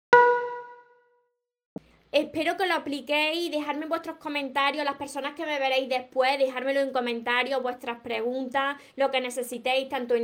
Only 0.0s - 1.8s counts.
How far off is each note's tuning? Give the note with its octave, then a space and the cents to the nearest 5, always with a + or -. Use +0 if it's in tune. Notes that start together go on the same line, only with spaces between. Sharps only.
B4 -30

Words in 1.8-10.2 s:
Espero que lo apliquéis, dejadme vuestros comentarios, las personas que me veréis después, dejármelo en comentarios, vuestras preguntas, lo que necesitéis, tanto en